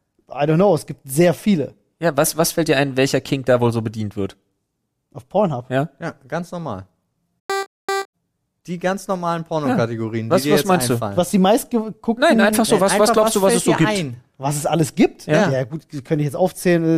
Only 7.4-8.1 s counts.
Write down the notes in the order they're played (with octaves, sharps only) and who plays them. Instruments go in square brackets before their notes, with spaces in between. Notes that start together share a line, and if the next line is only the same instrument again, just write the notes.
[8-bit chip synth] G4
G4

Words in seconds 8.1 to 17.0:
Die ganz normalen Pornokategorien, Was- die dir was jetzt meinst du? einfallen. Was die meistgeguckten. Nein, einfach so, was, was glaubst du, was es so gibt? Ein? Was es alles gibt? Ja. ja gut, könnte ich jetzt aufzählen.